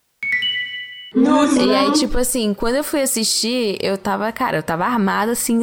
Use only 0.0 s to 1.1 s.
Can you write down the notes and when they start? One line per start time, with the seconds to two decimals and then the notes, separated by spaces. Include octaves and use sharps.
0.23 C#7
0.32 B6
0.42 F#7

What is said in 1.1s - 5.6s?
Nossa! E aí, tipo assim, quando eu fui assistir, eu tava, cara, eu tava armada assim,